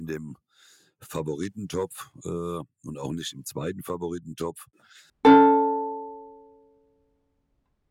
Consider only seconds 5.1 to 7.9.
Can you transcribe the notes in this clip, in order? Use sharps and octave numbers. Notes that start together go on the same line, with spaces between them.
C#4 A4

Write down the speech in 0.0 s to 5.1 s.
in dem Favoritentopf äh, und auch nicht im zweiten Favoritentopf.